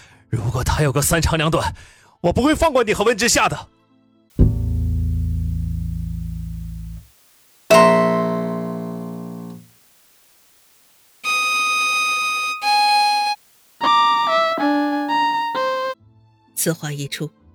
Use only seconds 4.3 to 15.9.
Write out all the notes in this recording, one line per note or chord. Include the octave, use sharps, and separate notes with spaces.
A1 E2
A#1 E5 F#5 A#5 C6
D#6
G#5
A#5 D6
E5
D4 G#5
A#5
C5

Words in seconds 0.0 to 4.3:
如果他有个三长两短，我不会放过你和温之夏的。”